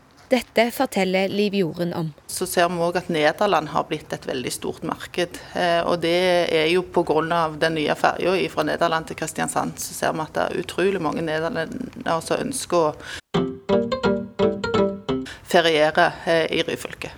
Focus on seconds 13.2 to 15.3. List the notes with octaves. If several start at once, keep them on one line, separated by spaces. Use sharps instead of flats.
C3 F3 G4
A#2 G3
C5
A#2 G3 A#4
A2 G3
A#4
A2 G3 A4
C3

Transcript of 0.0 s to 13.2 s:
Dette forteller Liv Jorunn om. Så ser vi òg at Nederland har blitt et veldig stort marked. Eh, og det er jo pga. den nye ferja fra Nederland til Kristiansand. Så ser vi at det er utrolig mange nederlendere som ønsker å